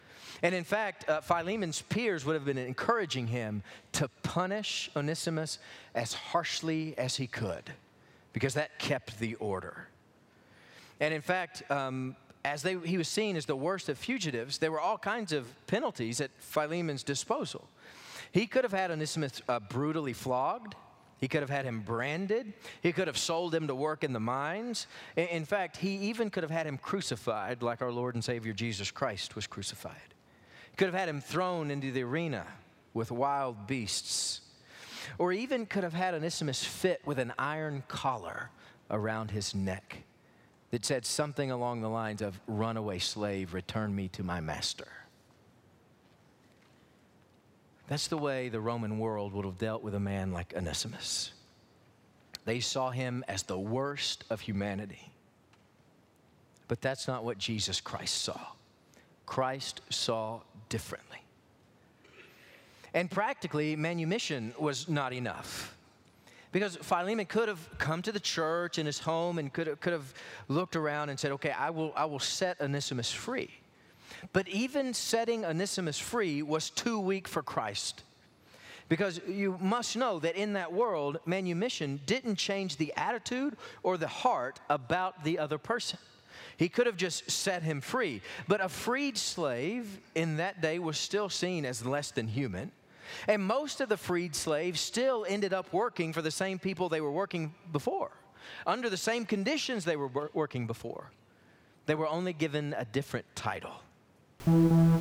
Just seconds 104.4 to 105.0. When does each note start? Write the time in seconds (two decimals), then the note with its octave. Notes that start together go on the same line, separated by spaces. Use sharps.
104.47 E3
104.70 E3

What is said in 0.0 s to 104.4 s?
And in fact, uh, Philemon's peers would have been encouraging him to punish Onesimus as harshly as he could, because that kept the order. And in fact, um, as they, he was seen as the worst of fugitives, there were all kinds of penalties at Philemon's disposal. He could have had Onesimus uh, brutally flogged. He could have had him branded. He could have sold him to work in the mines. In fact, he even could have had him crucified like our Lord and Savior Jesus Christ was crucified. He could have had him thrown into the arena with wild beasts. Or even could have had Onesimus fit with an iron collar around his neck that said something along the lines of, Runaway slave, return me to my master. That's the way the Roman world would have dealt with a man like Onesimus. They saw him as the worst of humanity. But that's not what Jesus Christ saw. Christ saw differently. And practically, manumission was not enough. Because Philemon could have come to the church in his home and could have, could have looked around and said, okay, I will, I will set Onesimus free. But even setting Onesimus free was too weak for Christ. Because you must know that in that world, manumission didn't change the attitude or the heart about the other person. He could have just set him free. But a freed slave in that day was still seen as less than human. And most of the freed slaves still ended up working for the same people they were working before, under the same conditions they were working before. They were only given a different title.